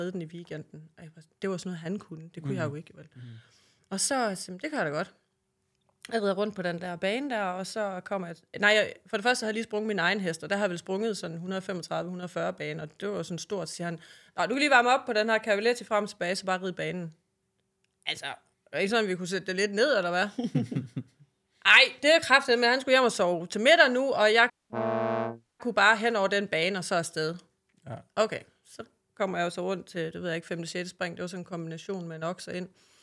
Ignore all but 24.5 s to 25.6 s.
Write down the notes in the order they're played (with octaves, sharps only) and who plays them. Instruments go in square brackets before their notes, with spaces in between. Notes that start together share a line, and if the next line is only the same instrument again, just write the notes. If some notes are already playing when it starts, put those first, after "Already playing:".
[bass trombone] A#2 [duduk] A3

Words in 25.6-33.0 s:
kunne bare hen over den bane, og så afsted. Ja. Okay, så kommer jeg jo så rundt til, det ved jeg ikke, 5. 6. spring, det var sådan en kombination med en okser ind.